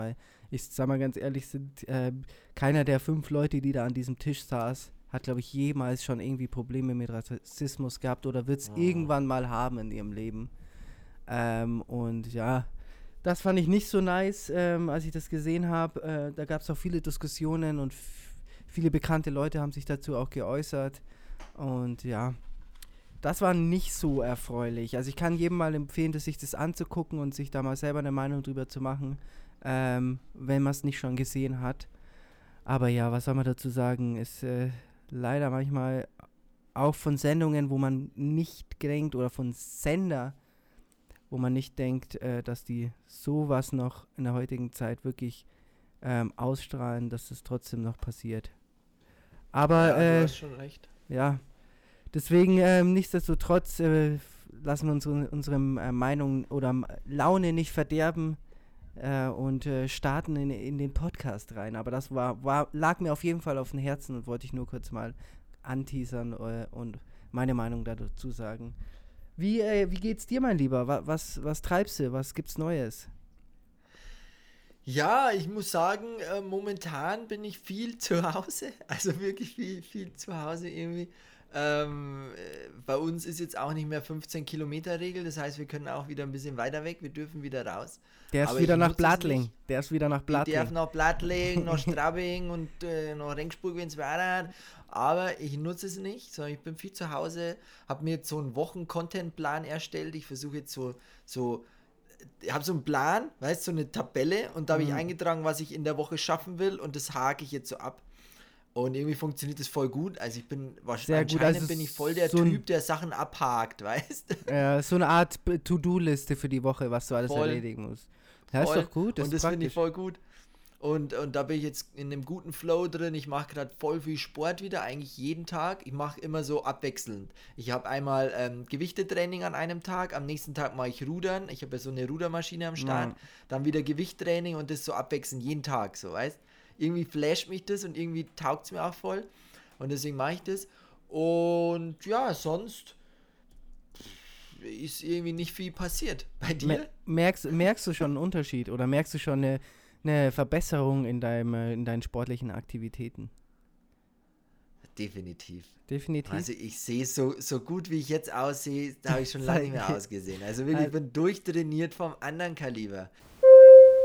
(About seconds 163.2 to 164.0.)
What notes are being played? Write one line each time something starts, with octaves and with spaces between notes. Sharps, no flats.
C5